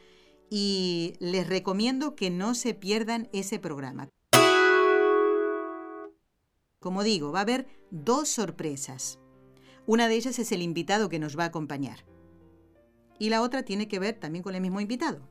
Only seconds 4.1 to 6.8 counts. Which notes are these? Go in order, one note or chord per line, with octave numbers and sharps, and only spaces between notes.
E4 F#4 G#4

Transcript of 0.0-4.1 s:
Y les recomiendo que no se pierdan ese programa.